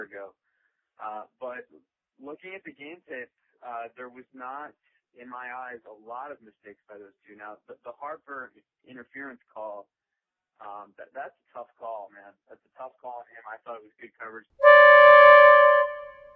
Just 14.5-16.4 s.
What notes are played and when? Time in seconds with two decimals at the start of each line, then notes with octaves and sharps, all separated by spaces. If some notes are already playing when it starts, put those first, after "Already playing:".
14.60 C#5 D5 C6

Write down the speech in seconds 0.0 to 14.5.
ago. Uh, but looking at the game tape, uh, there was not, in my eyes, a lot of mistakes by those two. Now, the, the Harper interference call, um, that, that's a tough call, man. That's a tough call on him. I thought it was good coverage.